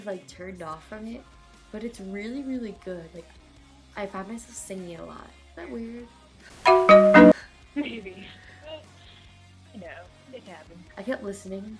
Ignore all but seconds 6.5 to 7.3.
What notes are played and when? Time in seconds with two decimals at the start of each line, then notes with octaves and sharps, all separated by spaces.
6.66 F#4 E5 F#5 B5
6.89 G3 F#4 D#5
7.14 F#3 A#3 D4 D#4 B4 D#5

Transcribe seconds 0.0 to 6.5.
of like turned off from it, but it's really, really good. Like, I find myself singing a lot. Is that weird?